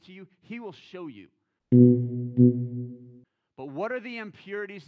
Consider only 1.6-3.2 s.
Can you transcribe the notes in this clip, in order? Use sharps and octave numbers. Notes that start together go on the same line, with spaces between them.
B2
B2